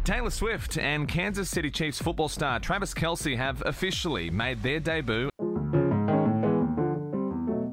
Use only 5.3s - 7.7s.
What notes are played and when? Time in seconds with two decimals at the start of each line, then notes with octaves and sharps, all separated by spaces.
5.39 F3 G#3
5.56 D2
5.73 C#3 F3
5.91 G#2
6.08 D#3 G#3 C#4
6.26 A2
6.43 E3 G#3 B3
6.60 D#2
6.77 D3 F3
6.95 D3
7.13 G3 C4
7.30 E2
7.47 B2 F#3 A3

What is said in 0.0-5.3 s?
Taylor Swift and Kansas City Chiefs football star Travis Kelce have officially made their debut